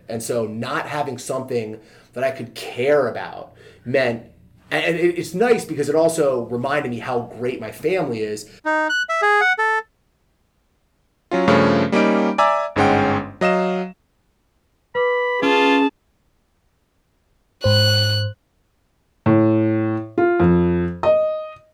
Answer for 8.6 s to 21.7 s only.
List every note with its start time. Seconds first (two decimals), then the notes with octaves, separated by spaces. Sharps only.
8.65 D#4
8.89 F#6
9.09 E5
9.22 G#4
9.41 F#5
9.59 A4
11.31 F#3 C#4 F4
11.48 G2 C#3 F3 A3 C#4
11.92 G3 A#3 C#4 D#4 D7
12.38 D5 E5 G#5 A#5 D6 E6
12.76 G1 G#2 G#3 C#4 F#5 G5
13.41 F#3 D#5 F5 E7
14.95 B4 B5 D6
15.42 C#4 F4 G#4 A5
17.64 G#2 C5 F#6
19.26 A2
20.18 F4
20.40 F2
21.03 D#5